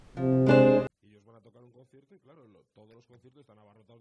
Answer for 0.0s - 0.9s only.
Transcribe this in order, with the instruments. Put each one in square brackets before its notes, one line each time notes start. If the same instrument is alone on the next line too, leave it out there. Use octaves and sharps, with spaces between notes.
[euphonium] C3 [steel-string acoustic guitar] F3
[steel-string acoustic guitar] G#3 D4 G#4 C5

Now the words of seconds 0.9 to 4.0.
y ellos van a tocar un concierto y claro, lo- todos los conciertos están abarrotados